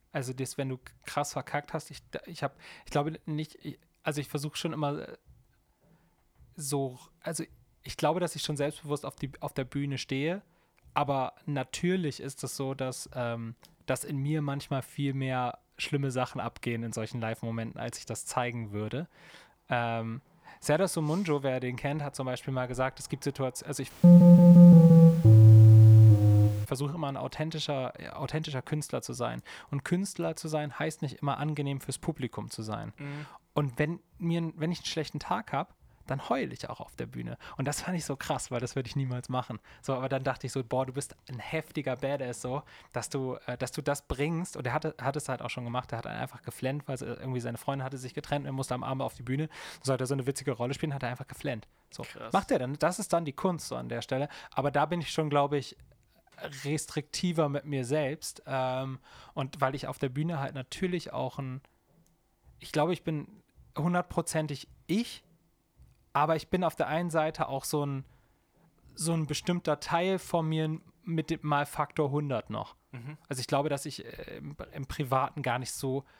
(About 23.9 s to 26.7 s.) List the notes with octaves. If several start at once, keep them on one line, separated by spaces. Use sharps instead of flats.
F3
F3
F3
F3
E3
E3
A2
G#2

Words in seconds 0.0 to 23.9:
Also das, wenn du krass verkackt hast, ich, ich habe, ich glaube nicht, ich, also ich versuche schon immer äh, so, also ich glaube, dass ich schon selbstbewusst auf, die, auf der Bühne stehe, aber natürlich ist es so, dass, ähm, dass in mir manchmal viel mehr schlimme Sachen abgehen in solchen Live-Momenten, als ich das zeigen würde. Ähm, Serdar Sumunjo, wer den kennt, hat zum Beispiel mal gesagt, es gibt Situationen, also ich